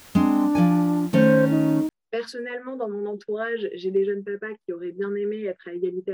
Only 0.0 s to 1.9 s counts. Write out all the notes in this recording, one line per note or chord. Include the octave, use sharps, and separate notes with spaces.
G#3 C4 D4
F3 D5 G#5
D#3 A3 C#4 C5
D#4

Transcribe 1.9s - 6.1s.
Personnellement, dans mon entourage, j'ai des jeunes papas qui auraient bien aimé être à égalité